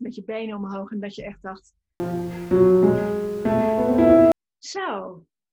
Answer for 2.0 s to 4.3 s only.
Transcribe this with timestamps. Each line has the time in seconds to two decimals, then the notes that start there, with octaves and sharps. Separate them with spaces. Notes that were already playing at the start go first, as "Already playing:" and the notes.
Already playing: F3
2.51 F#3
2.83 G#3
3.45 A3
3.78 B3
3.88 C4
3.98 E4
4.10 E4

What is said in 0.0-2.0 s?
Met je benen omhoog en dat je echt dacht,